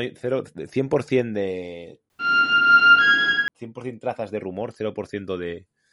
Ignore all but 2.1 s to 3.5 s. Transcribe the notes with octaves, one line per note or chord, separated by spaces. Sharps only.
F6
F6
G#6